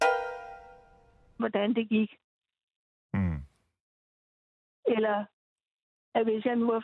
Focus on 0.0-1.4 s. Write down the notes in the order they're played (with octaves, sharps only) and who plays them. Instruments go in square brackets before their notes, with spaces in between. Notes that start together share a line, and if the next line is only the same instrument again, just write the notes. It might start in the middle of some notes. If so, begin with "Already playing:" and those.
[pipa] A#4 B4 F5 G5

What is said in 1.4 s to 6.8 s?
hvordan det gik. Eller at hvis jeg nu var